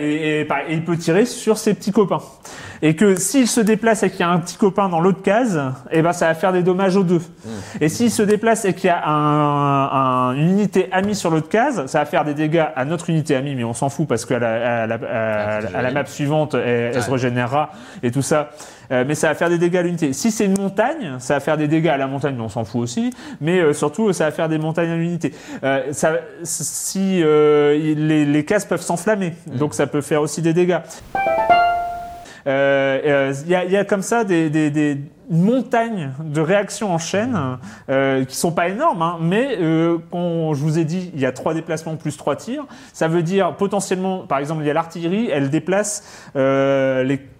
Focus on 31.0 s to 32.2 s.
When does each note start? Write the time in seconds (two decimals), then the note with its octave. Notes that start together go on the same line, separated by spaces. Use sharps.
31.15 G5
31.27 E5
31.38 A5
31.50 F5